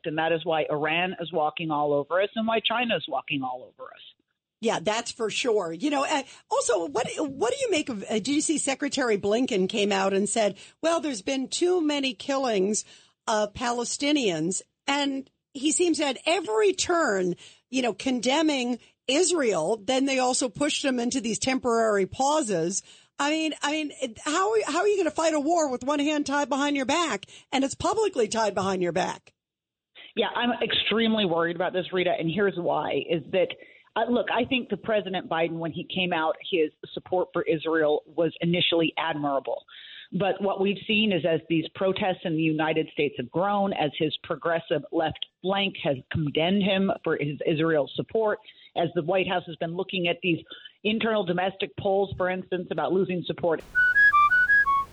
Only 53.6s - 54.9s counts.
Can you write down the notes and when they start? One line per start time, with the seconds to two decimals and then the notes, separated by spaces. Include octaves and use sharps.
53.75 F#6
53.95 G#6
54.13 D6
54.30 F#6
54.48 G#6
54.66 C#6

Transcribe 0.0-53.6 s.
And that is why Iran is walking all over us and why China is walking all over us. Yeah, that's for sure. You know, also, what what do you make of? Uh, did you see Secretary Blinken came out and said, "Well, there's been too many killings of Palestinians," and he seems at every turn, you know, condemning Israel. Then they also pushed them into these temporary pauses. I mean, I mean, how how are you going to fight a war with one hand tied behind your back and it's publicly tied behind your back? Yeah, I'm extremely worried about this, Rita, and here's why: is that uh, look, I think the President Biden, when he came out, his support for Israel was initially admirable. But what we've seen is as these protests in the United States have grown, as his progressive left flank has condemned him for his Israel support, as the White House has been looking at these internal domestic polls, for instance, about losing support